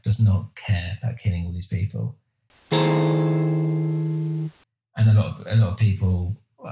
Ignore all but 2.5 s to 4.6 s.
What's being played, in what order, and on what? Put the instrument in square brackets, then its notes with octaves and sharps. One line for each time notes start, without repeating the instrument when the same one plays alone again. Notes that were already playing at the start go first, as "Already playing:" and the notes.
[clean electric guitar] D#3 E4 G#4 A4 C5 A#5